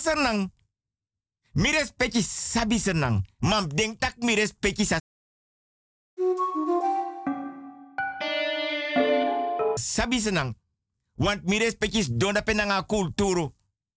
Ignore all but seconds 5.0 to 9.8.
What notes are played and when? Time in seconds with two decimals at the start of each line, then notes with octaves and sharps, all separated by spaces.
6.18 F#4
6.38 C#6
6.54 D#4
6.67 F4
6.82 G5
7.27 C#4 F#5 D6
7.98 G5 F#6
8.21 D4 D#4
8.96 C4 F4 A4 D5 F5
9.27 D4 G#4 A5
9.59 G#3 G#4 A4 B5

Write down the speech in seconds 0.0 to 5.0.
sernang. Mi sabi sernang. Mam denk tak mi respecti sa